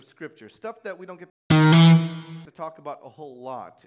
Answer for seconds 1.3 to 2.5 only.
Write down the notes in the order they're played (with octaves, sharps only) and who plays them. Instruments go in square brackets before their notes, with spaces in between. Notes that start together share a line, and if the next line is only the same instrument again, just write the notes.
[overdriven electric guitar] D#3
E3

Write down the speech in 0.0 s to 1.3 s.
of Scripture, stuff that we don't get